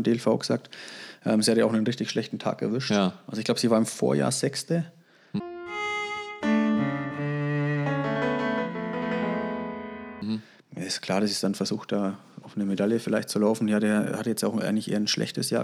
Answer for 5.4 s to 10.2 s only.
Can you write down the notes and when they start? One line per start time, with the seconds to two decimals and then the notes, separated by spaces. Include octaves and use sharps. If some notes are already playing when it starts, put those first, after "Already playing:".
Already playing: F4
5.70 G#4
6.43 A3 D4
6.78 C#3
7.14 D3
7.86 C#4
8.04 A3
8.15 A3
8.22 B3
8.39 A3
8.58 F3 B3
8.75 A3
8.93 B3
9.02 A3
9.11 B3
9.22 G#3
9.30 A3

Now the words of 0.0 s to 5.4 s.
DLV gesagt, ähm, sie hatte auch einen richtig schlechten Tag erwischt. Ja. Also ich glaube, sie war im Vorjahr Sechste.